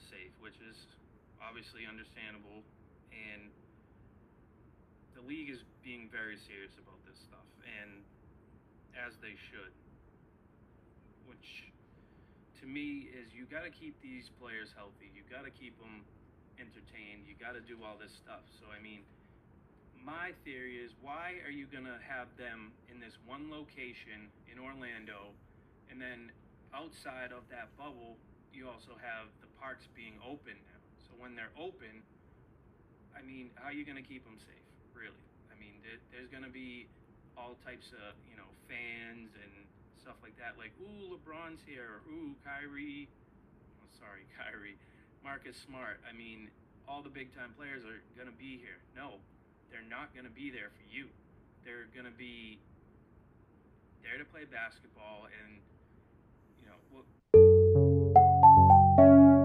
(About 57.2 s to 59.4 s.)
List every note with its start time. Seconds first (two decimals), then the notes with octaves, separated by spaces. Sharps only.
57.34 F#2 A4
57.75 C#3
58.16 C#3 F#5
58.43 A5
58.57 F#2
58.70 G5
58.98 C#4 E5